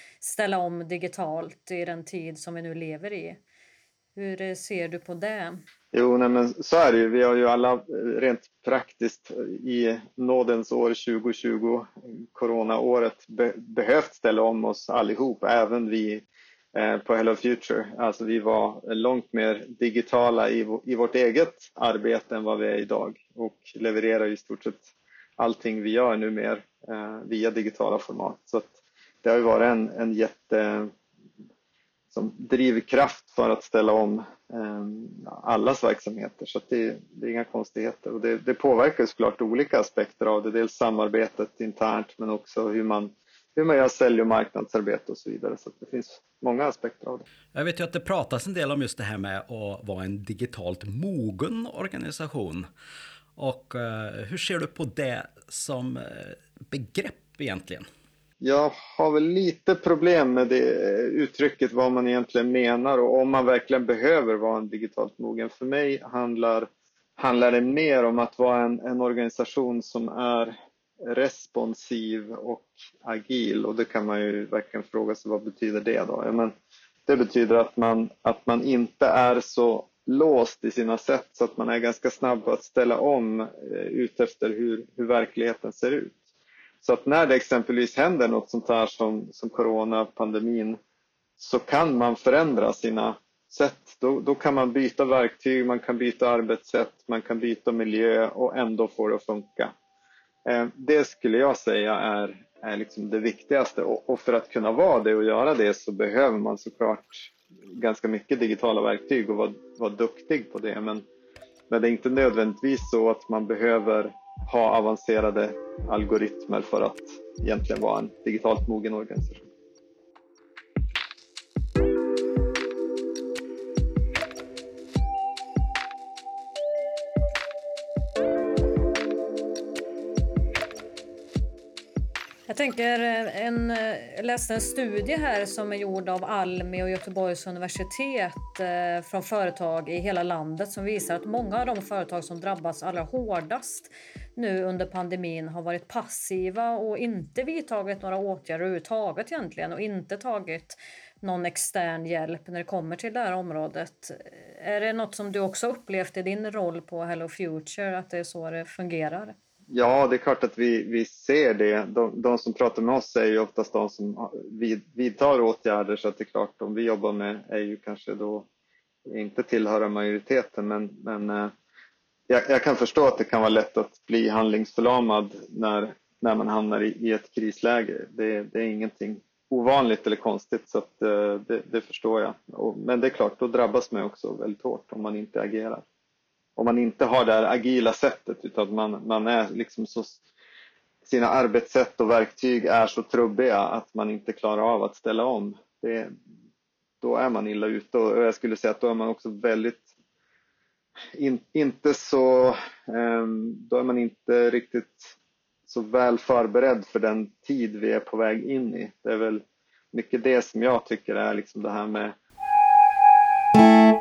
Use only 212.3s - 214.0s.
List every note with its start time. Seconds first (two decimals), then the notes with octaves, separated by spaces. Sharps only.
212.39 G5 G#5
213.54 A3 E4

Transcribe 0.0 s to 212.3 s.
ställa om digitalt i den tid som vi nu lever i. Hur eh, ser du på det? Jo, nej, men så är det ju. Vi har ju alla rent praktiskt i nådens år 2020, coronaåret, be behövt ställa om oss allihop, även vi Eh, på Hello Future. Alltså vi var långt mer digitala i, i vårt eget arbete än vad vi är idag och levererar i stort sett allting vi gör nu mer eh, via digitala format. Så det har ju varit en, en jätte som drivkraft för att ställa om eh, allas verksamheter. Så det, det, är inga konstigheter. Och det, det påverkar såklart olika aspekter av det. Dels samarbetet internt men också hur man hur man gör sälj och marknadsarbete och så vidare. Så det finns många aspekter av det. Jag vet ju att det pratas en del om just det här med att vara en digitalt mogen organisation. Och uh, hur ser du på det som uh, begrepp egentligen? Jag har väl lite problem med det eh, uttrycket, vad man egentligen menar och om man verkligen behöver vara en digitalt mogen. För mig handlar, handlar det mer om att vara en, en organisation som är responsiv och agil och det kan man ju verkligen fråga sig vad betyder det då? Ja, men det betyder att man, att man inte är så låst i sina sätt så att man är ganska snabb att ställa om eh, utefter hur, hur verkligheten ser ut. Så att när det exempelvis händer något sånt här som, som coronapandemin så kan man förändra sina sätt. Då, då kan man byta verktyg, man kan byta arbetssätt, man kan byta miljö och ändå få det att funka. Eh, det skulle jag säga är, är liksom det viktigaste och, och för att kunna vara det och göra det så behöver man såklart ganska mycket digitala verktyg och vara, vara duktig på det. Men, men det är inte nödvändigtvis så att man behöver ha avancerade algoritmer för att egentligen vara en digitalt mogen organisation. Tänker, en, jag läste en studie här som är gjord av Almi och Göteborgs universitet eh, från företag i hela landet som visar att många av de företag som drabbats allra hårdast nu under pandemin har varit passiva och inte vidtagit några åtgärder överhuvudtaget egentligen och inte tagit någon extern hjälp när det kommer till det här området. Är det något som du också upplevt i din roll på Hello Future, att det är så det fungerar? Ja, det är klart att vi, vi ser det. De, de som pratar med oss är ju oftast de som vid, vidtar åtgärder så att det är klart de vi jobbar med är ju kanske då inte tillhöra majoriteten men, men eh, jag, jag, kan förstå att det kan vara lätt att bli handlingsförlamad när, när man hamnar i, i ett krisläge. Det, det, är ingenting ovanligt eller konstigt så att, eh, det, det, förstår jag. Och, men det är klart, då drabbas man också väldigt hårt om man inte agerar om man inte har det här agila sättet utan man, man är liksom så sina arbetssätt och verktyg är så trubbiga att man inte klarar av att ställa om. Det, då är man illa ute och jag skulle säga att då är man också väldigt in, inte så um, då är man inte riktigt så väl förberedd för den tid vi är på väg in i. Det är väl mycket det som jag tycker är liksom det här med